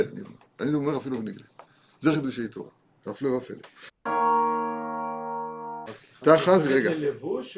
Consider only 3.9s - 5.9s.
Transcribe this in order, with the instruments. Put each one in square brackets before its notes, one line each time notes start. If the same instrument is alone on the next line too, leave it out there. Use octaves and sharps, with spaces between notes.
[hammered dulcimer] D#3 A#3 A#4 C#5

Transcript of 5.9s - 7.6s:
תחז, רגע. זה לבוש